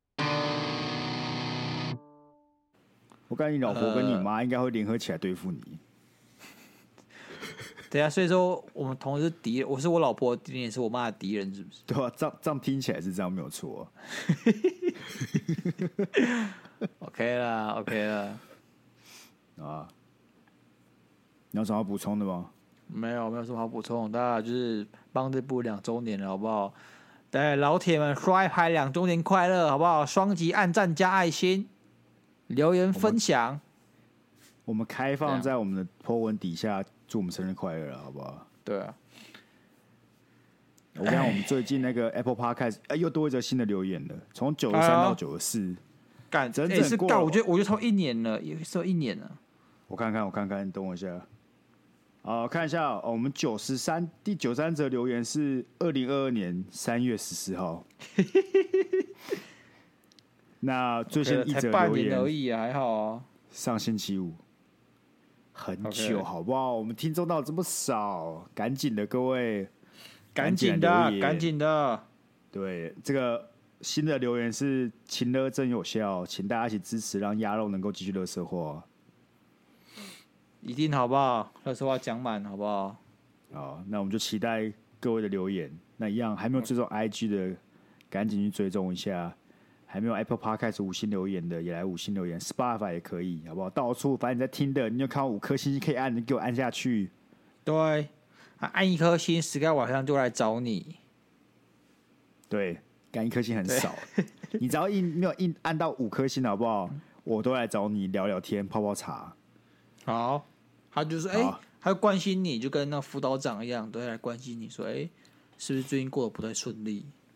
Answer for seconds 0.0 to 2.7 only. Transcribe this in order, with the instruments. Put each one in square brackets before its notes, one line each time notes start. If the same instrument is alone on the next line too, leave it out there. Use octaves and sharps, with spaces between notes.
[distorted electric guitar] B2 D#3 [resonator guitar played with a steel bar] D3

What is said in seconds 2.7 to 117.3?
我感觉你老婆跟你妈应该会联合起来对付你。对啊，所以说我们同时是敌人，我是我老婆的敌人，也是我妈的敌人，是不是？对啊，这样这样听起来是这样，没有错、啊。OK 啦，OK 啦。啊，你有什么要补充的吗？没有，没有什么好补充。大家就是帮这部两周年了，好不好？对，老铁们，刷一排两周年快乐，好不好？双击按赞加爱心，留言分享。我们开放在我们的 po 文底下，祝我们生日快乐，好不好？对啊。我看我们最近那个 Apple Podcast，哎，又多一则新的留言了，从九十三到九十四，干，整整是干，我觉得，我觉得超一年了，也是一年了。我看看，我看看，你等我一下。好，看一下，哦、我们九十三第九三则留言是二零二二年三月十四号。那最新一则留言而已啊，还好啊。上星期五，很久，好不好？我们听众到这么少，赶紧的，各位，赶紧的，赶紧的。对，这个新的留言是“情乐真有效”，请大家一起支持，让鸭肉能够继续垃圾话。一定好不好？垃圾话讲满好不好？好，那我们就期待各位的留言。那一样还没有追踪 IG 的，赶紧去追踪一下。还没有 Apple Podcast 五星留言的，也来五星留言。Spotify 也可以，好不好？到处反正你在听的，你有看到五颗星星可以按，你给我按下去。对，按一颗星，Sky 晚上就来找你。对，干一颗星很少，你只要一没有一按到五颗星，好不好？我都来找你聊聊天，泡泡茶。好。他就是哎，他会关心你，就跟那辅导长一样，都会来关心你说，哎，是不是最近过得不太顺利？